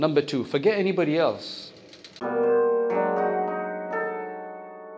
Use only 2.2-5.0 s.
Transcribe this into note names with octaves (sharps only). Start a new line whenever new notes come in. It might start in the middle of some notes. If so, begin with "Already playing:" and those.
B2 G3 A#3
C5
F#3 G#3 D4
D#4 F#4
D#4
D#4 A4